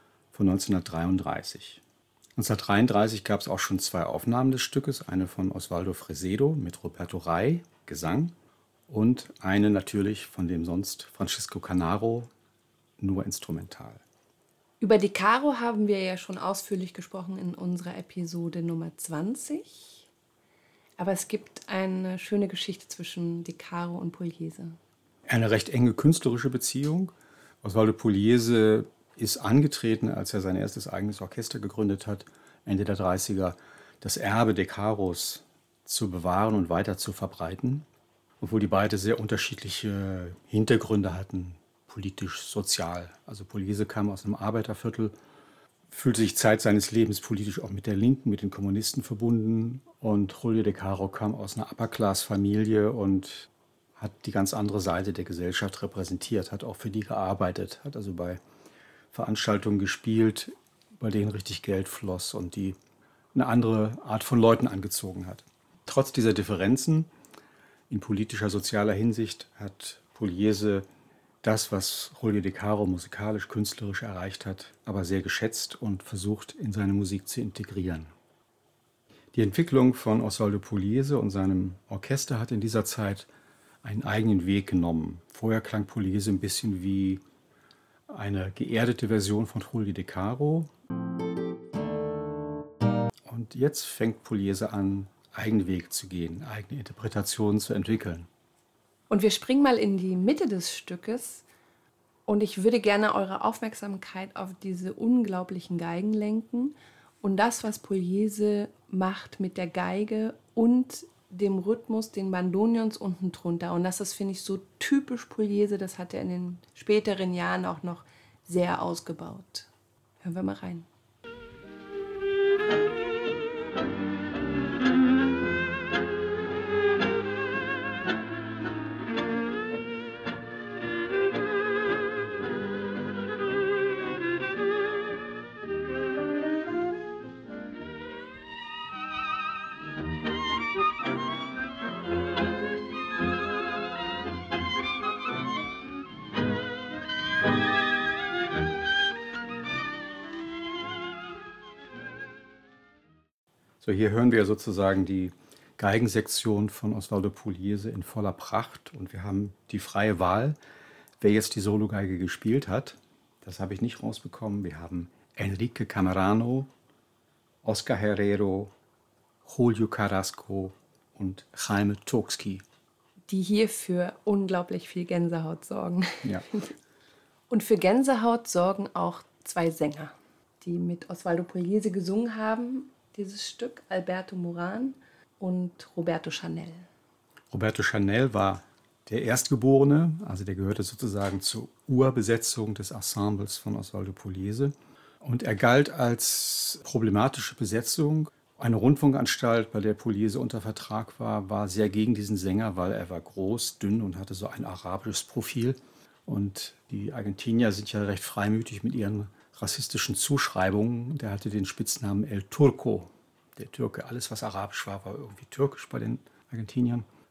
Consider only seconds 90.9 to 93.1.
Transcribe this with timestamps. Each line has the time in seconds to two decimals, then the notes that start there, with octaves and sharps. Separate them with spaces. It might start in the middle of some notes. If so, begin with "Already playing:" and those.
Already playing: A2 F3 C4
91.19 A4
91.37 G4
91.73 D#2 D3 A3 D4
92.80 A#2 G3 A#3 D#4 A#4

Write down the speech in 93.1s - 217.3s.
Und jetzt fängt Pugliese an, eigene Wege zu gehen, eigene Interpretationen zu entwickeln. Und wir springen mal in die Mitte des Stückes. Und ich würde gerne eure Aufmerksamkeit auf diese unglaublichen Geigen lenken und das, was Pugliese macht mit der Geige und dem Rhythmus, den Bandonions unten drunter. Und das ist, finde ich, so typisch Pugliese. Das hat er in den späteren Jahren auch noch sehr ausgebaut. Hören wir mal rein. So, hier hören wir sozusagen die Geigensektion von Osvaldo Pugliese in voller Pracht und wir haben die freie Wahl, wer jetzt die Sologeige gespielt hat. Das habe ich nicht rausbekommen. Wir haben Enrique Camerano, Oscar Herrero, Julio Carrasco und Jaime Tokski. Die hier für unglaublich viel Gänsehaut sorgen. Ja. Und für Gänsehaut sorgen auch zwei Sänger, die mit Osvaldo Pugliese gesungen haben dieses Stück, Alberto Moran und Roberto Chanel. Roberto Chanel war der Erstgeborene, also der gehörte sozusagen zur Urbesetzung des Ensembles von Osvaldo Pugliese. Und er galt als problematische Besetzung. Eine Rundfunkanstalt, bei der Pugliese unter Vertrag war, war sehr gegen diesen Sänger, weil er war groß, dünn und hatte so ein arabisches Profil. Und die Argentinier sind ja recht freimütig mit ihren rassistischen Zuschreibungen. Der hatte den Spitznamen El Turco, der Türke. Alles, was arabisch war, war irgendwie türkisch bei den Argentiniern.